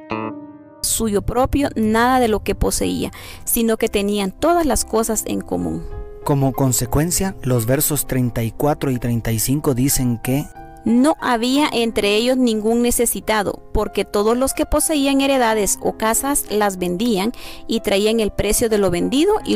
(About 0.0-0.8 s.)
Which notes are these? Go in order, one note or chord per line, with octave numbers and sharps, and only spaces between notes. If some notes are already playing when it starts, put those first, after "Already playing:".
Already playing: D#4
A2 D#4
D4